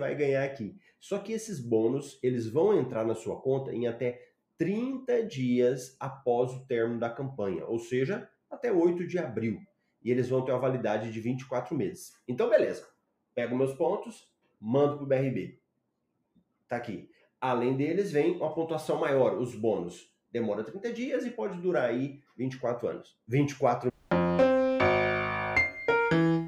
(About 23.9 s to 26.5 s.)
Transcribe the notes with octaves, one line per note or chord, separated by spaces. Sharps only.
F2
C4
G#1
C7
A#4
E3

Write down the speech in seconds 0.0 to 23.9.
vai ganhar aqui. Só que esses bônus, eles vão entrar na sua conta em até 30 dias após o término da campanha, ou seja, até 8 de abril. E eles vão ter uma validade de 24 meses. Então, beleza. Pego meus pontos, mando para o BRB. Tá aqui. Além deles, vem uma pontuação maior, os bônus. Demora 30 dias e pode durar aí 24 anos. 24